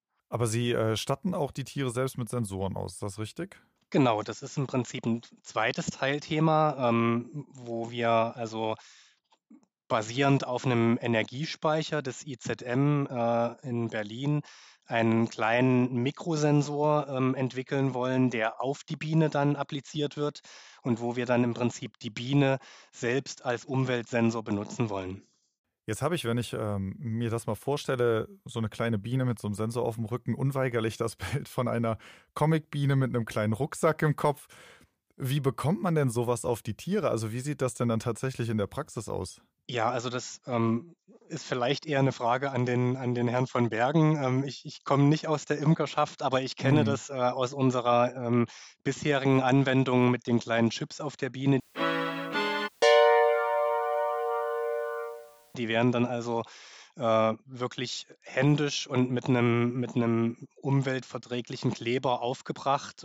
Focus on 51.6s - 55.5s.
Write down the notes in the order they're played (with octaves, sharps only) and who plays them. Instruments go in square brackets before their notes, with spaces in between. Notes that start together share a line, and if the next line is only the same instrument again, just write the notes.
[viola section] E3 C#4 E5
G#3 D4 A5 C6
[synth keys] A#4 D5 F#5 C6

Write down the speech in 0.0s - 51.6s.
Aber Sie äh, statten auch die Tiere selbst mit Sensoren aus, ist das richtig? Genau, das ist im Prinzip ein zweites Teilthema, ähm, wo wir also basierend auf einem Energiespeicher des IZM äh, in Berlin einen kleinen Mikrosensor ähm, entwickeln wollen, der auf die Biene dann appliziert wird und wo wir dann im Prinzip die Biene selbst als Umweltsensor benutzen wollen. Jetzt habe ich, wenn ich ähm, mir das mal vorstelle, so eine kleine Biene mit so einem Sensor auf dem Rücken, unweigerlich das Bild von einer Comicbiene mit einem kleinen Rucksack im Kopf. Wie bekommt man denn sowas auf die Tiere? Also wie sieht das denn dann tatsächlich in der Praxis aus? Ja, also das ähm, ist vielleicht eher eine Frage an den, an den Herrn von Bergen. Ähm, ich ich komme nicht aus der Imkerschaft, aber ich kenne mhm. das äh, aus unserer ähm, bisherigen Anwendung mit den kleinen Chips auf der Biene.